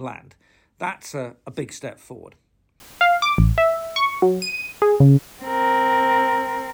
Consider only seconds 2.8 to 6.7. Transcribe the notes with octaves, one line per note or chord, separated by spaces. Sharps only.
F5
D6
A1
E5
C#6
F#3
D#7
G#4
C#3
C4 A#4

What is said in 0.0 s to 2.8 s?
land. That's a, a big step forward.